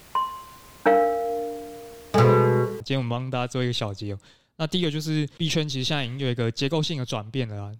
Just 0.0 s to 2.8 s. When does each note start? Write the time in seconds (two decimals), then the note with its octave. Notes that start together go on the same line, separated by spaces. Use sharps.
0.15 C6
0.86 D4 A#4 F5
2.14 B2 G#3 A4